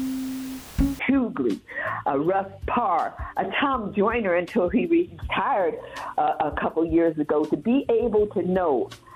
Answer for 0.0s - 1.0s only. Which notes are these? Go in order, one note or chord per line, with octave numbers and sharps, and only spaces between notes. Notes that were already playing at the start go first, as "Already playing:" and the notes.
Already playing: C4
C#4